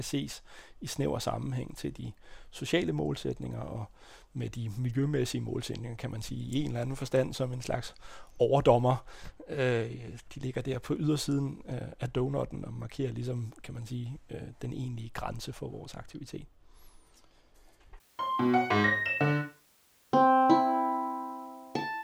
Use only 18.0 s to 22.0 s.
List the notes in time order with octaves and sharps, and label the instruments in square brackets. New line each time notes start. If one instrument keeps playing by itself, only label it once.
[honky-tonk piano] C6
B2
F#5
G#2
A#6
E7
D3
[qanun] C4
E4
A5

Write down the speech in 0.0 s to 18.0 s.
ses i snæver sammenhæng til de sociale målsætninger og med de miljømæssige målsætninger, kan man sige, i en eller anden forstand som en slags overdommer. Øh, de ligger der på ydersiden øh, af donutten og markerer ligesom, kan man sige, øh, den egentlige grænse for vores aktivitet.